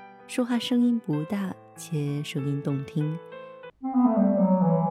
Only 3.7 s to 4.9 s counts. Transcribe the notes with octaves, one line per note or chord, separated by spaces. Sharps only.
C4
B3
A3
G3
F#3
E3